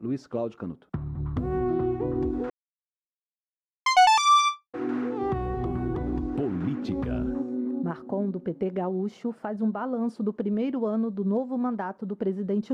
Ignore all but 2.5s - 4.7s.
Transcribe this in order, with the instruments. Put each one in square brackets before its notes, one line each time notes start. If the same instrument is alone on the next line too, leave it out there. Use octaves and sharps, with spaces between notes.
[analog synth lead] C6
F#5
A5
D6